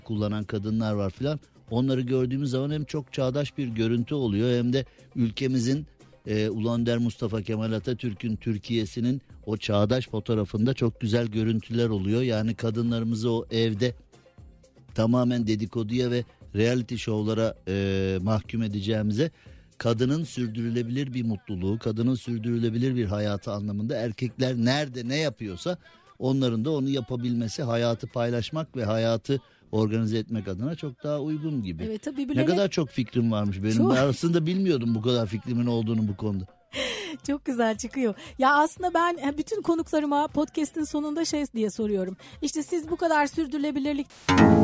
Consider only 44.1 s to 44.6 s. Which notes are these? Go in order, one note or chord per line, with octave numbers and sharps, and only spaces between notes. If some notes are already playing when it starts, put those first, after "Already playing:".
F#2
F2 A2 E3 G#3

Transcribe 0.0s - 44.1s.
kullanan kadınlar var filan. Onları gördüğümüz zaman hem çok çağdaş bir görüntü oluyor hem de ülkemizin e, Ulu Önder Mustafa Kemal Atatürk'ün Türkiye'sinin o çağdaş fotoğrafında çok güzel görüntüler oluyor. Yani kadınlarımızı o evde tamamen dedikoduya ve reality şovlara e, mahkum edeceğimize kadının sürdürülebilir bir mutluluğu, kadının sürdürülebilir bir hayatı anlamında erkekler nerede ne yapıyorsa onların da onu yapabilmesi, hayatı paylaşmak ve hayatı organize etmek adına çok daha uygun gibi. Evet tabii Ne birbirlerine kadar çok fikrim varmış benim. Çok. Ben aslında bilmiyordum bu kadar fikrimin olduğunu bu konuda. Çok güzel çıkıyor. Ya aslında ben e, bütün konuklarıma podcast'in sonunda şey diye soruyorum. İşte siz bu kadar sürdürülebilirlik